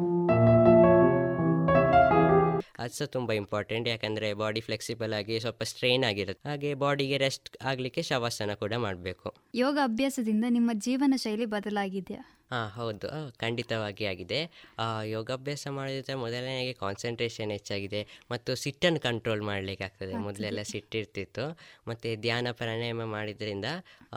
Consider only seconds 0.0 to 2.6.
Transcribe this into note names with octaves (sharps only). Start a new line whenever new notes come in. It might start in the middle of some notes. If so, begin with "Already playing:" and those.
Already playing: F3
A#2 E5
E5
F3 E5
C#5
C3
E3
C#5
C3 E5
F5
E3 G#4
G4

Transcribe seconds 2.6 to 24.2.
ಅದು ಸಹ ತುಂಬ ಇಂಪಾರ್ಟೆಂಟ್ ಯಾಕಂದರೆ ಬಾಡಿ ಫ್ಲೆಕ್ಸಿಬಲ್ ಆಗಿ ಸ್ವಲ್ಪ ಸ್ಟ್ರೈನ್ ಆಗಿರುತ್ತೆ. ಹಾಗೆ ಬಾಡಿಗೆ ರೆಸ್ಟ್ ಆಗಲಿಕ್ಕೆ ಶವಾಸನ ಕೂಡ ಮಾಡಬೇಕು. ಯೋಗ ಅಭ್ಯಾಸದಿಂದ ನಿಮ್ಮ ಜೀವನ ಶೈಲಿ ಬದಲಾಗಿದೆಯಾ? ಹಾಂ ಹೌದು. ಖಂಡಿತವಾಗಿ ಆಗಿದೆ. ಯೋಗಾಭ್ಯಾಸ ಮಾಡೋದ್ರೆ ಮೊದಲನೇ ಕಾನ್ಸಂಟ್ರೇಷನ್ ಹೆಚ್ಚಾಗಿದೆ ಮತ್ತು ಸಿಟ್ಟನ್ನು ಕಂಟ್ರೋಲ್ ಮಾಡಲಿಕ್ಕೆ ಆಗ್ತದೆ ಮೊದಲೆಲ್ಲ ಸಿಟ್ಟಿರ್ತಿತ್ತು ಮತ್ತು ಧ್ಯಾನ ಪ್ರಾಣಾಯಾಮ ಮಾಡಿದ್ರಿಂದ